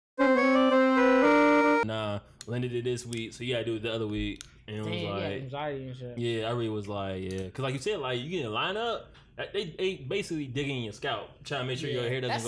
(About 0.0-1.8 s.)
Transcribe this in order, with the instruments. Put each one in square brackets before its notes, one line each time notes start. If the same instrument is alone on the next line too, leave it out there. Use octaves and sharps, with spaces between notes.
[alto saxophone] C#4 [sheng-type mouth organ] C5
[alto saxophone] C4
[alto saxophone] B3 [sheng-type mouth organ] C#5
[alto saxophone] C4
[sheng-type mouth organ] D5
[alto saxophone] C4 [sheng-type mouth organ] C5
[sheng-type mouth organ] B4
[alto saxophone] D4 [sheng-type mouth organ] A#4
[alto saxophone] D4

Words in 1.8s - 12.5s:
now. Linda did this week, so you gotta do it the other week. And it was Damn, yeah, like, anxiety and shit. yeah, I really was like, yeah, because like you said, like you get in a lineup, they they basically digging in your scalp, trying to make sure your hair doesn't go